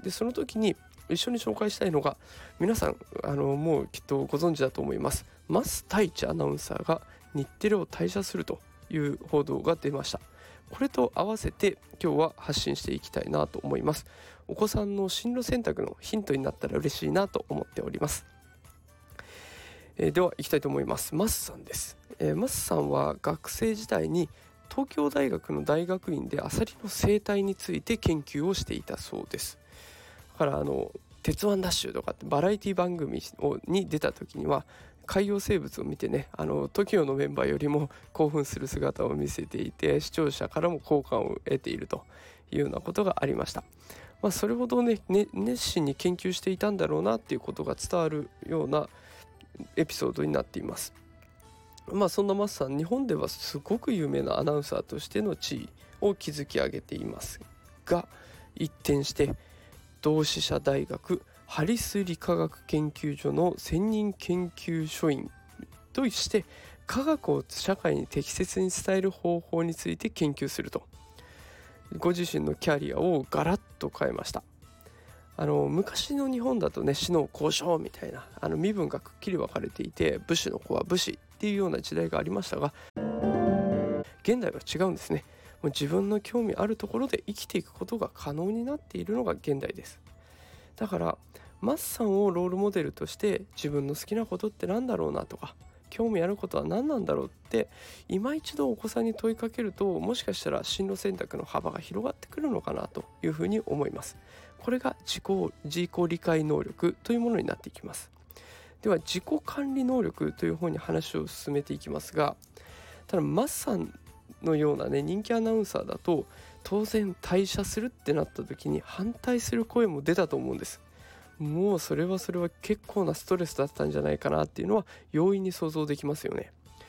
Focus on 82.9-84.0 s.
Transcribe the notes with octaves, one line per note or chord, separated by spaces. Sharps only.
D2 A#3
D2 G4
F4
G3
D3 A#3